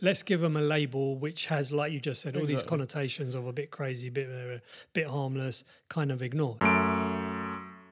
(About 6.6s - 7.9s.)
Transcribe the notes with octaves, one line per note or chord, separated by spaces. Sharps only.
F#2 A3 D7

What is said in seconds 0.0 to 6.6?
Let's give them a label which has, like you just said, all these connotations of a bit crazy, bit uh, bit harmless. Kind of ignore.